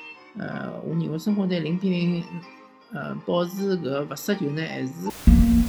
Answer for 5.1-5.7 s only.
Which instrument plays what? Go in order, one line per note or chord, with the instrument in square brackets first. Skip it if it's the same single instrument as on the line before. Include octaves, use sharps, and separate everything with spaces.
[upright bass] A#3